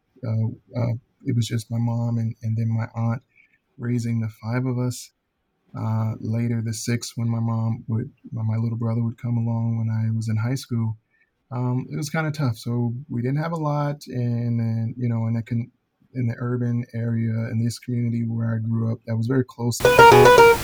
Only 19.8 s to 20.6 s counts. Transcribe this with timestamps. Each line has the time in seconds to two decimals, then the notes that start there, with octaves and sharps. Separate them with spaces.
19.85 B4
19.99 A#4
20.12 B2 G#4
20.25 B4
20.38 A#4